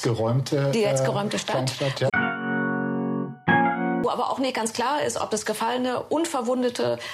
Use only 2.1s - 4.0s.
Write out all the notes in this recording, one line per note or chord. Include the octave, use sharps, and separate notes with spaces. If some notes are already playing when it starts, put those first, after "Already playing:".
C#3 F#3 A#3 F#5
F5
F#5
F3 A#3 C#4 G#5
F5
F#5